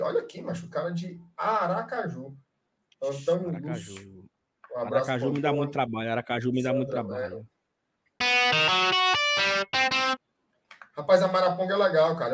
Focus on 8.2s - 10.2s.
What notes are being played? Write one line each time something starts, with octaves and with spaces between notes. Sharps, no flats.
B3
D#3
F#3
F#4
D5
G3
C4
C4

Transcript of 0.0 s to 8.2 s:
Olha aqui, mas o cara de Aracaju. Antônio Aracaju. Um Aracaju me dá muito trabalho. Aracaju me dá muito trabalho.